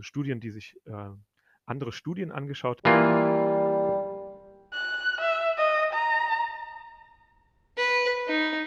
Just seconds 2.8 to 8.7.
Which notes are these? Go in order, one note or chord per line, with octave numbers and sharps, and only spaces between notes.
E3 G3 A#3 F4
F#6
E5
D#5
A#5
B4
D#4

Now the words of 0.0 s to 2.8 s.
Studien, die sich äh, andere Studien angeschaut